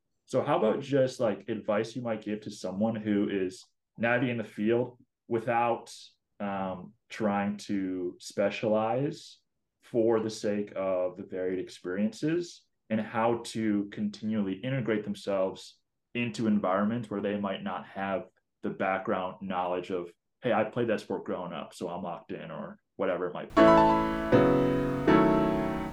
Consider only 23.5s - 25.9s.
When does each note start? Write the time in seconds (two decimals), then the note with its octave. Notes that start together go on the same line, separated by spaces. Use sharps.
23.57 E3 A3 C#4 E4 C#6
23.68 B5
23.77 A5
23.89 B5
24.32 C#3 F#3 B3 E4
25.07 D#3 F#3 A3 C#4 E4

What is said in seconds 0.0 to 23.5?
So, how about just like advice you might give to someone who is navigating the field without um, trying to specialize for the sake of the varied experiences and how to continually integrate themselves into environments where they might not have the background knowledge of, hey, I played that sport growing up, so I'm locked in, or whatever it might